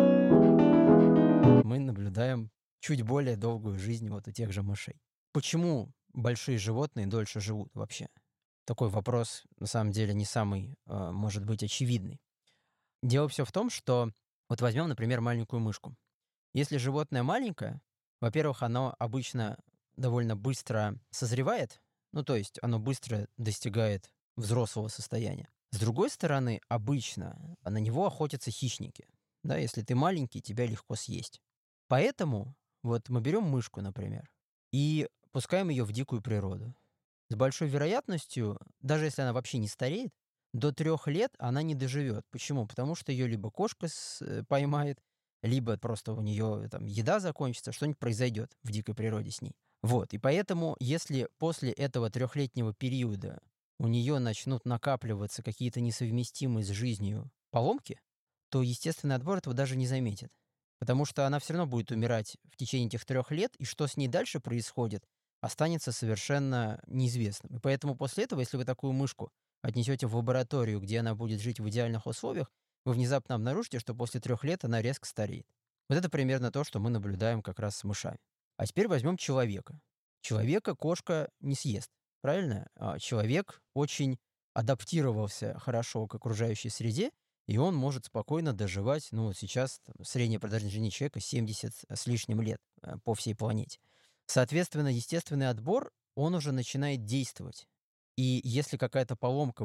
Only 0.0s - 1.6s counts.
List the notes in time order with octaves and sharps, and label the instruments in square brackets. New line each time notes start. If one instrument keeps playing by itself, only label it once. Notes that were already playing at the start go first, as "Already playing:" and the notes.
Already playing: [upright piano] F#3 B3 D#4 [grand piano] C#4
[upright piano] E3 G#3 B3 E4 G4
[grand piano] D4
E4
[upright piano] E3 G#3 B3 [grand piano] F4
[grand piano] D#4
D4
[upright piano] B2 G#3 B3 [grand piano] D4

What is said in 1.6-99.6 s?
мы наблюдаем чуть более долгую жизнь вот у тех же мышей. Почему большие животные дольше живут вообще? Такой вопрос, на самом деле, не самый, э, может быть, очевидный. Дело все в том, что вот возьмем, например, маленькую мышку. Если животное маленькое, во-первых, оно обычно довольно быстро созревает, ну то есть оно быстро достигает взрослого состояния. С другой стороны, обычно на него охотятся хищники. Да, если ты маленький, тебя легко съесть. Поэтому вот мы берем мышку, например, и пускаем ее в дикую природу. С большой вероятностью, даже если она вообще не стареет, до трех лет она не доживет. Почему? Потому что ее либо кошка э, поймает, либо просто у нее там еда закончится, что-нибудь произойдет в дикой природе с ней. Вот, и поэтому, если после этого трехлетнего периода у нее начнут накапливаться какие-то несовместимые с жизнью поломки, то естественный отбор этого даже не заметит. Потому что она все равно будет умирать в течение этих трех лет, и что с ней дальше происходит, останется совершенно неизвестным. И поэтому после этого, если вы такую мышку отнесете в лабораторию, где она будет жить в идеальных условиях, вы внезапно обнаружите, что после трех лет она резко стареет. Вот это примерно то, что мы наблюдаем как раз с мышами. А теперь возьмем человека. Человека кошка не съест, правильно? А человек очень адаптировался хорошо к окружающей среде, и он может спокойно доживать, ну, сейчас средняя продолжительность жизни человека 70 с лишним лет э, по всей планете. Соответственно, естественный отбор, он уже начинает действовать. И если какая-то поломка